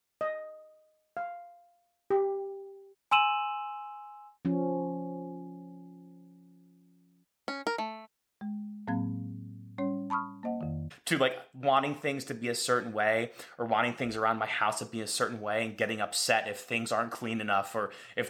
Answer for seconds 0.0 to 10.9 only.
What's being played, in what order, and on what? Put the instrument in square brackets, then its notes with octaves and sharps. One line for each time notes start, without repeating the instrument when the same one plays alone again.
[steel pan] D#5
F5
G4
[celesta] G#5 C6 E6 D#7 E7 F#7
[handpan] F3 C#4
[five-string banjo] C#4
A#4
A3
[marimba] G#3
A2 F#3 A#3 C4 F5 G#6
G3 C#4 C#5
A5 B5 C#6 D#6 F6
A#3 C5 D#5 F#5
F2 D#3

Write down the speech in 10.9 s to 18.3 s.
to like wanting things to be a certain way or wanting things around my house to be a certain way and getting upset if things aren't clean enough or if